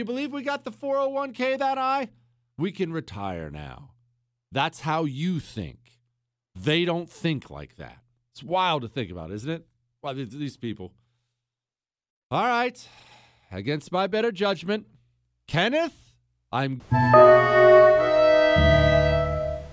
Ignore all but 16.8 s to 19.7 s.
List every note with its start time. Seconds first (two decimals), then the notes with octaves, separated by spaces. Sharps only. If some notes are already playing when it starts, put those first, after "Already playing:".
16.92 B2 E4 A5
17.14 G#3 A#3 F#4 D#5
17.99 E3 D#4 E5
18.56 D1 D2